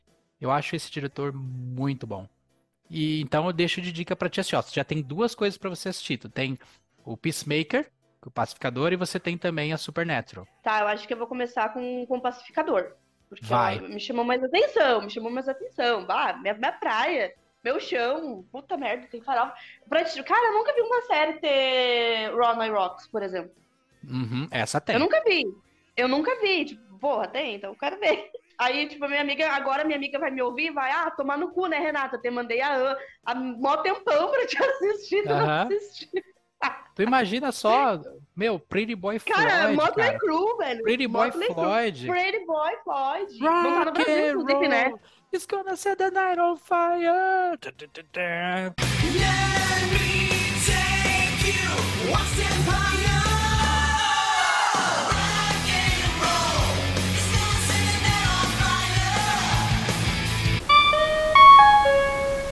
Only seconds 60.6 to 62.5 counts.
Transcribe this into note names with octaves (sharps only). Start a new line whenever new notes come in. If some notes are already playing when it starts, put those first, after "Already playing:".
D6
D#5
C#6
G#5
C#5